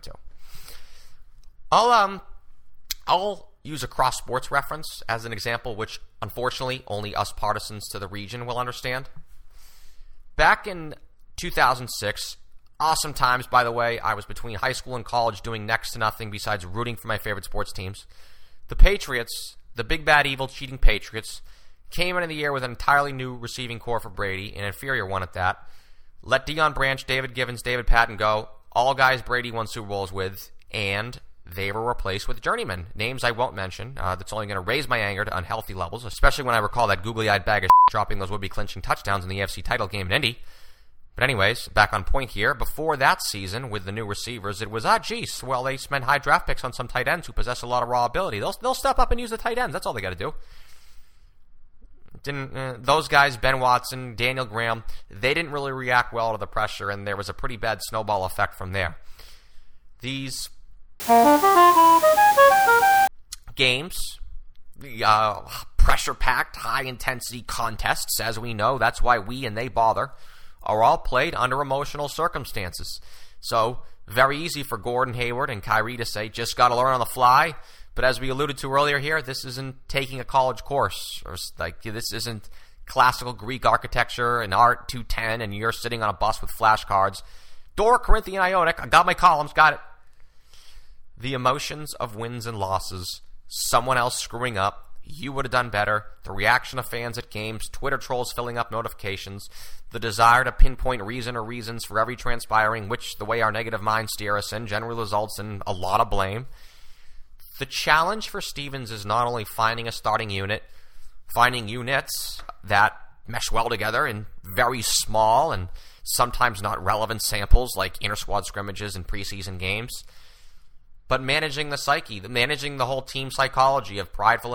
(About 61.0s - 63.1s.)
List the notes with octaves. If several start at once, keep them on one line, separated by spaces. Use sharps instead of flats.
A#3
D4
G4
F4
E4
D#5
G#5
C#5
G5
A#4
G5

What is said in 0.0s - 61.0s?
to? I'll um I'll use a cross sports reference as an example, which unfortunately only us partisans to the region will understand. Back in 2006, awesome times, by the way. I was between high school and college doing next to nothing besides rooting for my favorite sports teams. The Patriots, the big bad evil cheating Patriots, came into the year with an entirely new receiving core for Brady, an inferior one at that. Let Deion Branch, David Givens, David Patten go, all guys Brady won Super Bowls with, and they were replaced with journeymen, names I won't mention. Uh, that's only going to raise my anger to unhealthy levels, especially when I recall that googly-eyed bag of dropping those would-be clinching touchdowns in the AFC title game in Indy. But anyways, back on point here. Before that season, with the new receivers, it was ah, geez, well they spent high draft picks on some tight ends who possess a lot of raw ability. They'll they'll step up and use the tight ends. That's all they got to do. Didn't uh, those guys, Ben Watson, Daniel Graham, they didn't really react well to the pressure, and there was a pretty bad snowball effect from there. These